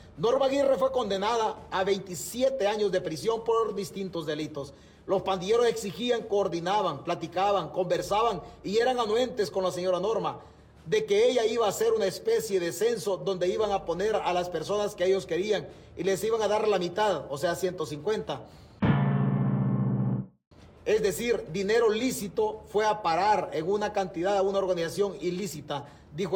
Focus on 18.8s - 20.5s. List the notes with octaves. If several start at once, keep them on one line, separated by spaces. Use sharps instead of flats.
B1 C#3 G3 A3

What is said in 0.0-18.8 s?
Norma Aguirre fue condenada a 27 años de prisión por distintos delitos. Los pandilleros exigían, coordinaban, platicaban, conversaban y eran anuentes con la señora Norma de que ella iba a hacer una especie de censo donde iban a poner a las personas que ellos querían y les iban a dar la mitad, o sea, 150